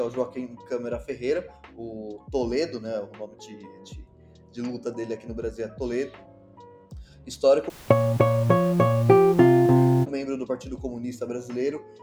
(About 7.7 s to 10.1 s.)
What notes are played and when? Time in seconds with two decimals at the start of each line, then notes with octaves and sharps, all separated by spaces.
7.90 A#2 C#5
8.20 A#2 C#5
8.50 F3 C#5
8.79 A#2 C#5
9.09 F3 G4
9.39 C3 F4
9.69 C3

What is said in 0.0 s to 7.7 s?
é o Joaquim Câmara Ferreira, o Toledo, né, o nome de, de, de luta dele aqui no Brasil é Toledo, histórico